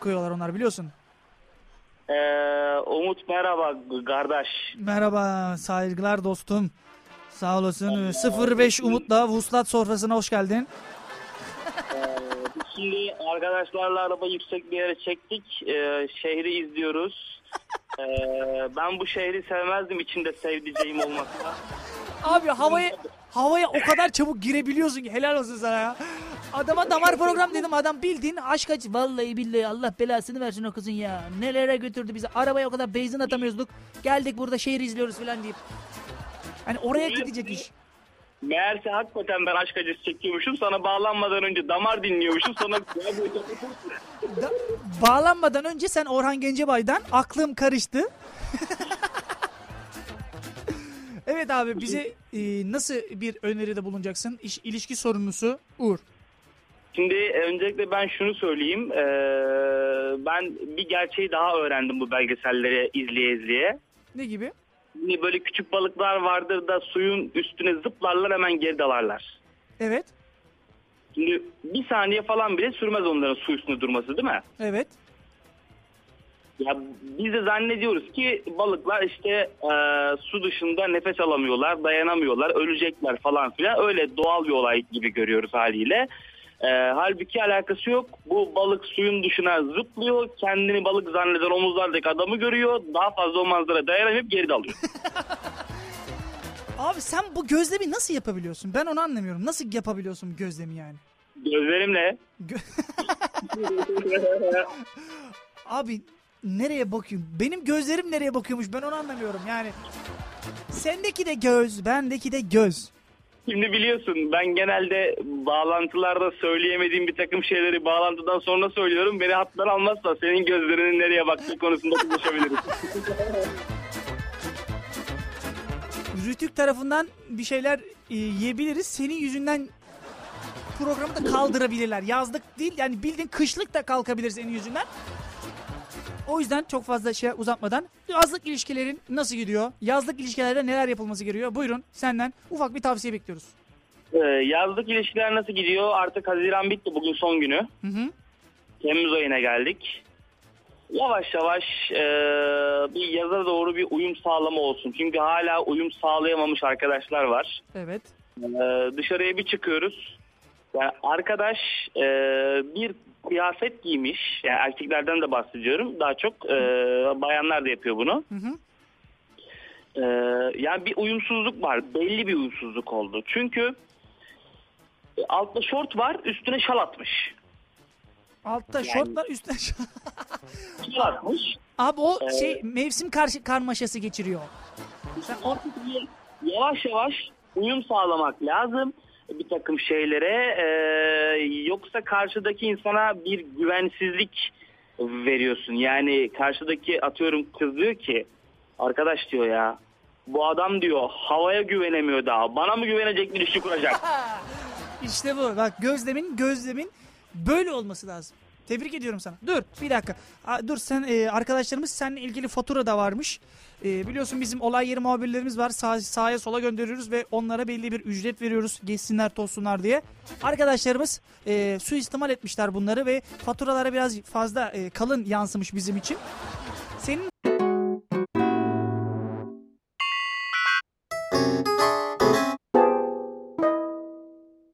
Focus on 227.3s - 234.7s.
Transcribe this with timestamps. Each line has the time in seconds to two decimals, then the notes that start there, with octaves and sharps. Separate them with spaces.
227.45 B3 F#4 A4 E5
227.59 G#3 F#4 F#5
228.12 F3 G3 F#4
228.35 A2 A#3 C#4 E4 F#4 G4
230.00 C#6 C7 F7 F#7
230.12 B6
230.33 B6
230.53 E6 F#6 B6 D7
230.66 C#6 F#6 G6 C7 F#7
231.11 E5
231.32 F#2 C3 C#5
231.66 G#4
231.78 D4 G#4 D5 E5 C6 C#6
232.20 A2 C3 F#3 G#3 B3
232.33 C4 C#4 E5 G#5
232.74 B3 F4 G4 G#4 C5 A5
233.59 E4 D#5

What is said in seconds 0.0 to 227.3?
koyuyorlar onlar biliyorsun. E, Umut merhaba kardeş. Merhaba saygılar dostum. Sağ olasın. 05 Umut'la Vuslat sofrasına hoş geldin. Şimdi arkadaşlarla araba yüksek bir yere çektik. E, şehri izliyoruz. E, ben bu şehri sevmezdim içinde sevdiceğim olmasa. Abi havaya havaya o kadar çabuk girebiliyorsun ki helal olsun sana ya. Adama damar program dedim adam bildiğin aşk acı. Vallahi billahi Allah belasını versin o kızın ya. Nelere götürdü bizi. Arabaya o kadar benzin atamıyorduk. Geldik burada şehir izliyoruz falan deyip. Hani oraya gidecek iş. Meğerse hakikaten ben aşk acısı çekiyormuşum. Sana bağlanmadan önce damar dinliyormuşum. Sonra Da- bağlanmadan önce sen Orhan Gencebay'dan aklım karıştı. evet abi bize e, nasıl bir öneride bulunacaksın? İş, ilişki sorumlusu Uğur. Şimdi e, öncelikle ben şunu söyleyeyim. Ee, ben bir gerçeği daha öğrendim bu belgeselleri izleye izleye. Ne gibi? Hani böyle küçük balıklar vardır da suyun üstüne zıplarlar hemen geri dalarlar. Evet. Şimdi bir saniye falan bile sürmez onların su üstünde durması değil mi? Evet. Ya biz de zannediyoruz ki balıklar işte e, su dışında nefes alamıyorlar, dayanamıyorlar, ölecekler falan filan. Öyle doğal bir olay gibi görüyoruz haliyle. E, halbuki alakası yok. Bu balık suyun dışına zıplıyor. Kendini balık zanneden omuzlardaki adamı görüyor. Daha fazla o manzara dayanamayıp geri dalıyor. Abi sen bu gözlemi nasıl yapabiliyorsun? Ben onu anlamıyorum. Nasıl yapabiliyorsun bu gözlemi yani? Gözlerimle Abi nereye bakıyorum? Benim gözlerim nereye bakıyormuş ben onu anlamıyorum yani. Sendeki de göz, bendeki de göz. Şimdi biliyorsun ben genelde bağlantılarda söyleyemediğim bir takım şeyleri bağlantıdan sonra söylüyorum. Beni hatlar almazsa senin gözlerinin nereye baktığı konusunda konuşabiliriz. Rütük tarafından bir şeyler e, yiyebiliriz. Senin yüzünden programı da kaldırabilirler. Yazlık değil yani bildiğin kışlık da kalkabilir senin yüzünden. O yüzden çok fazla şey uzatmadan yazlık ilişkilerin nasıl gidiyor? Yazlık ilişkilerde neler yapılması gerekiyor? Buyurun senden ufak bir tavsiye bekliyoruz. Ee, yazlık ilişkiler nasıl gidiyor? Artık Haziran bitti bugün son günü. Hı hı. Temmuz ayına geldik. Yavaş yavaş e, bir yaza doğru bir uyum sağlama olsun. Çünkü hala uyum sağlayamamış arkadaşlar var. Evet. Ee, dışarıya bir çıkıyoruz. Yani arkadaş e, bir kıyafet giymiş. Yani erkeklerden de bahsediyorum. Daha çok e, bayanlar da yapıyor bunu. Hı hı. Ee, yani bir uyumsuzluk var. Belli bir uyumsuzluk oldu. Çünkü e, altta şort var, üstüne şal atmış. Altta şortlar üstte Şal atmış. Abi o Ee, şey mevsim karşı karmaşası geçiriyor. Sen o- Yavaş yavaş uyum sağlamak lazım bir takım şeylere. Ee, yoksa karşıdaki insana bir güvensizlik veriyorsun. Yani karşıdaki atıyorum kız diyor ki arkadaş diyor ya bu adam diyor havaya güvenemiyor daha. Bana mı güvenecek bir ilişki kuracak? İşte bu. Bak gözlemin gözlemin böyle olması lazım. Tebrik ediyorum sana. Dur bir dakika. Aa, dur sen e, arkadaşlarımız seninle ilgili fatura da varmış. E, biliyorsun bizim olay yeri muhabirlerimiz var. Sağ, sağa sola gönderiyoruz ve onlara belli bir ücret veriyoruz. Geçsinler tozsunlar diye. Arkadaşlarımız e, suistimal etmişler bunları ve faturalara biraz fazla e, kalın yansımış bizim için. Senin